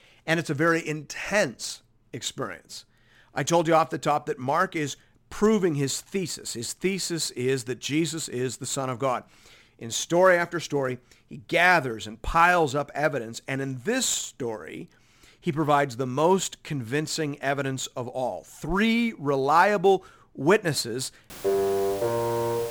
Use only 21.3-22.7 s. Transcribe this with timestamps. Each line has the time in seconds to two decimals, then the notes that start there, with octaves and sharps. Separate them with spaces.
21.44 G2
22.01 A#2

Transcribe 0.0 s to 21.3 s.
and it's a very intense experience. I told you off the top that Mark is proving his thesis. His thesis is that Jesus is the Son of God. In story after story, he gathers and piles up evidence, and in this story, he provides the most convincing evidence of all. Three reliable witnesses